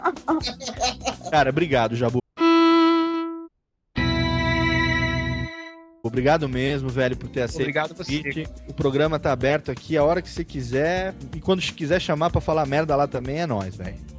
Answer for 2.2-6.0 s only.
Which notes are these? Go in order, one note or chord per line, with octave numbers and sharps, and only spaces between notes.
E4
C2 F2 B2 E4 B6